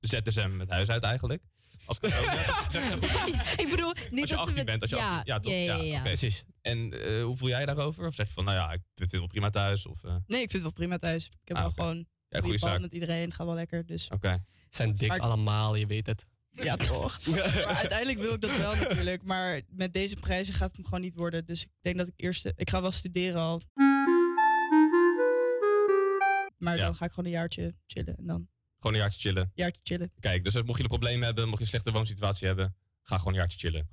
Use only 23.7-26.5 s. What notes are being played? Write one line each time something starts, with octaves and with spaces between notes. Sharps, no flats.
C#4
F4
A5
D#4
F4
B4
G#4
G4
G5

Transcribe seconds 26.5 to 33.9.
Maar Ja. dan ga ik gewoon een jaartje chillen. En dan gewoon een jaartje chillen. jaartje chillen. Kijk, dus mocht je een probleem hebben, mocht je een slechte woonsituatie hebben, ga gewoon een jaartje chillen.